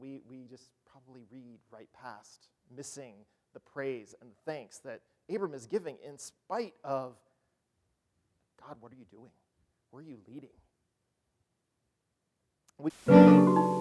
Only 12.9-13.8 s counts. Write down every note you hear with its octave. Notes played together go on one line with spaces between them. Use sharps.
C#3 F#3 A#3 D4 B4
A4
G4
F#4
D#4